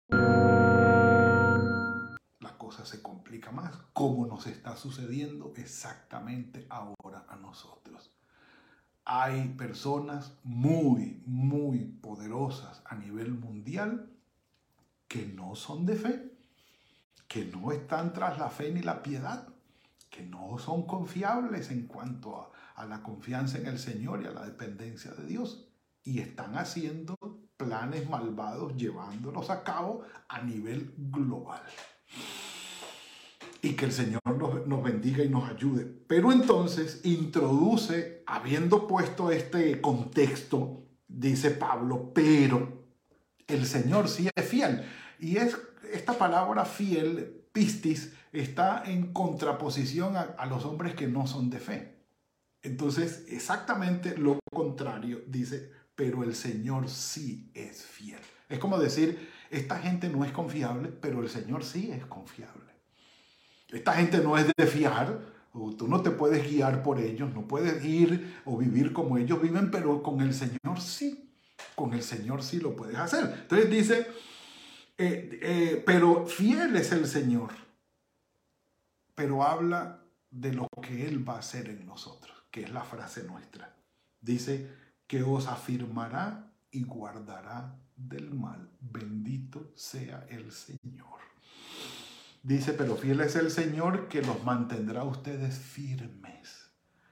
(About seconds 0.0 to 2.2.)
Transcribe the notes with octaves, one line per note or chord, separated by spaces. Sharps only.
G2 B2 A#3 F6